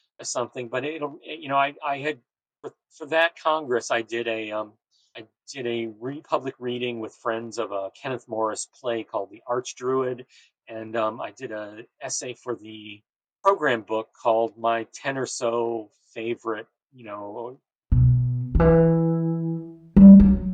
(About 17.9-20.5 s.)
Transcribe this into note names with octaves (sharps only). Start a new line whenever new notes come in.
B2
D#3
E3
G3
F#3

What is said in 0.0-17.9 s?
or something. But it'll, you know, I, I had for, for that Congress, I did a um, I did a re- public reading with friends of a Kenneth Morris play called The Archdruid, and um, I did an essay for the program book called My Ten or So Favorite, you know,